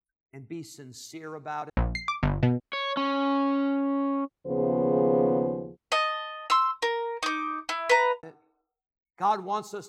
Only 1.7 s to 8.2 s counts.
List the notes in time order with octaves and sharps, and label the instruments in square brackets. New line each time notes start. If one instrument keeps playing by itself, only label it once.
[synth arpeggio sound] A#1
C7
D6
G1
B2
[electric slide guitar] C#5
C#4
[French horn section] D#2 C#3 F3 B3 G#4 C5
[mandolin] D#5 A5
C6 E6
A#4
D#4 D6
E4
B4 A#5